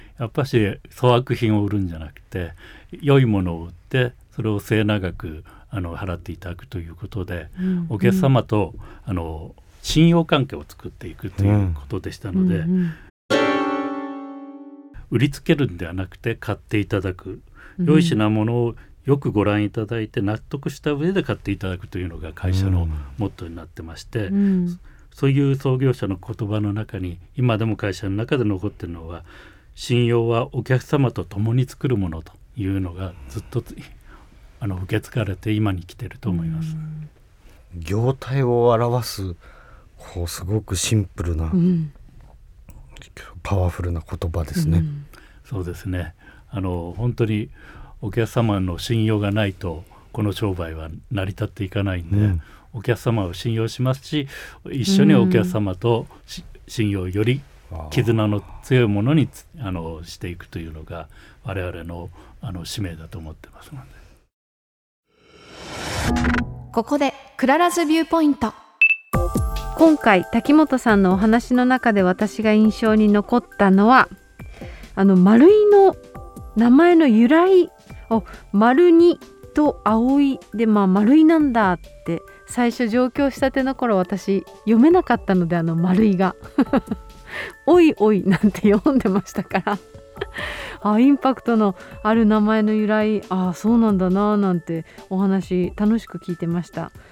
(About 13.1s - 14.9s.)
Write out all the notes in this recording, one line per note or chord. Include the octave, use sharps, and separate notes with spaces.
C#4 D4 G4 A4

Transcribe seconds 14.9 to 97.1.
売りつけるんではなくて買っていただく。良い品物をよくご覧いただいて納得した上で買っていただくというのが会社のモットーになってまして、うん、そういう創業者の言葉の中に今でも会社の中で残ってるのは信用はお客様と共に作るものというのがずっとあの受け継がれて今に来てると思います。うん、業態を表すこうすごくシンプルな、うん、パワフルな言葉ですね。そうですね。あの本当にお客様の信用がないとこの商売は成り立っていかないんで、うん、お客様を信用しますし一緒にお客様と信用をより絆の強いものにあのしていくというのが我々のあの使命だと思ってますので。ここで Clara's viewpoint。今回滝本さんのお話の中で私が印象に残ったのはあのマルイの名前の由来お丸にと葵でまあ丸いなんだって最初上京したての頃私読めなかったのであの丸いが。おいおいなんて読んでましたから。あインパクトのある名前の由来。ああそうなんだななんてお話楽しく聞いてました。